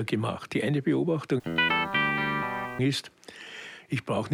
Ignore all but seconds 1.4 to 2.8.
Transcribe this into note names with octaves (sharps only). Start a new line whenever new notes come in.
E2
B4
G3 A4
D2 G4
G3
B2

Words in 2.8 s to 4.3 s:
ist, ich brauche